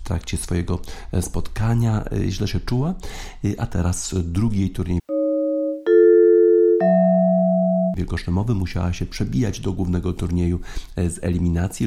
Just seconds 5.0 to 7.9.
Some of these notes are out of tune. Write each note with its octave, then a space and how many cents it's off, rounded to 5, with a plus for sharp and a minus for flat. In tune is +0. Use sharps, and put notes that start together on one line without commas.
D#4 +0 C#5 +0
F4 +0 A4 +0
F#3 -25 E5 +0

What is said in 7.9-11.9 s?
wielkoszlemowy musiała się przebijać do głównego turnieju z eliminacji.